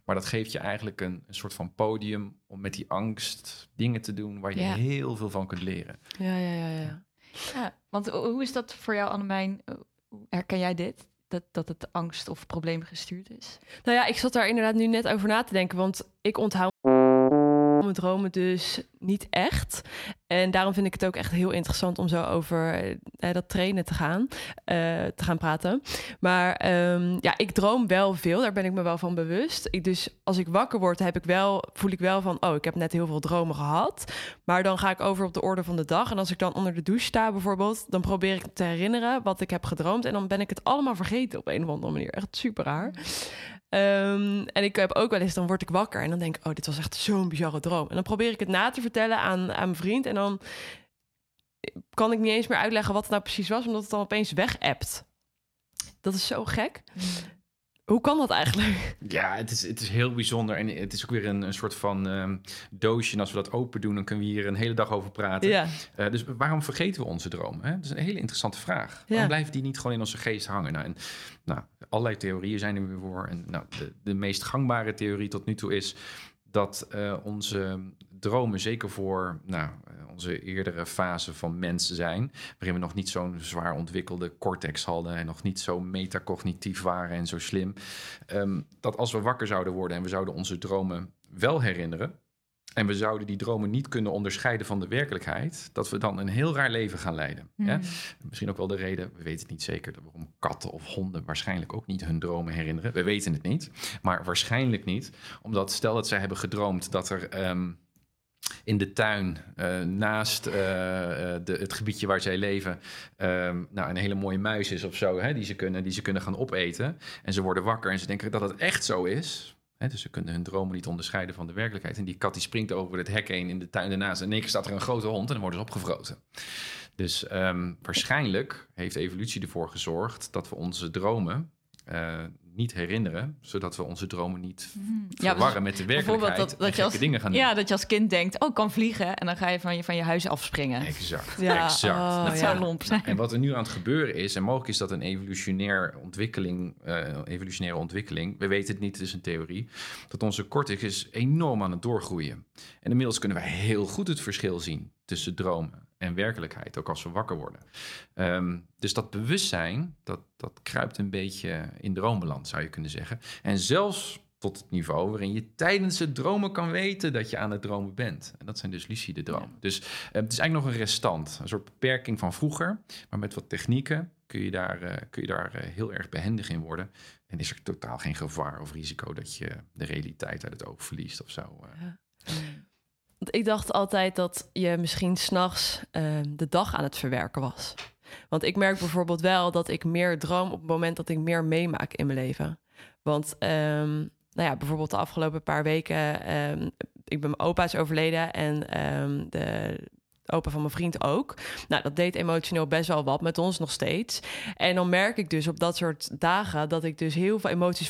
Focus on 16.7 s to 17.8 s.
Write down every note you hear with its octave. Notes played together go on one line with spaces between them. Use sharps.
C3
D3